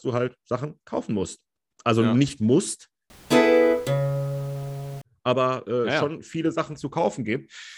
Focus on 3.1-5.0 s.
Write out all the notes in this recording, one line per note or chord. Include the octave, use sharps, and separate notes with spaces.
B3 E4 G#4 A4 B4
C#3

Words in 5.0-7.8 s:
aber äh, ja, schon viele Sachen zu kaufen gibt.